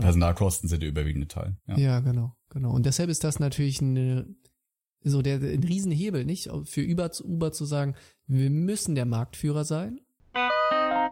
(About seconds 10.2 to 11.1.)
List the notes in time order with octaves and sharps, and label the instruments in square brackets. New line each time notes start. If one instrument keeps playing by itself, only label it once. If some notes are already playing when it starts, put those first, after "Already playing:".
[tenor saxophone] B3 [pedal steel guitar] B4
[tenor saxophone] D#5
[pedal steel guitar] C4 D#4
[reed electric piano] F5 A#5